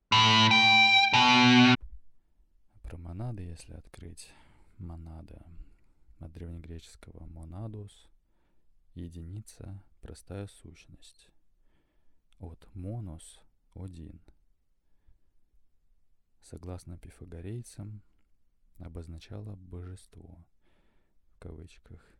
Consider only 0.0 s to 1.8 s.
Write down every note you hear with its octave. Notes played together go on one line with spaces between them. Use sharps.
A2
G5
B2